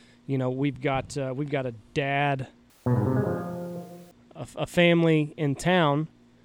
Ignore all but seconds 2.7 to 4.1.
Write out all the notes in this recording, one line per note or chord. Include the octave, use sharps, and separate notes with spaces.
B2
G#2
C3
G#3
F3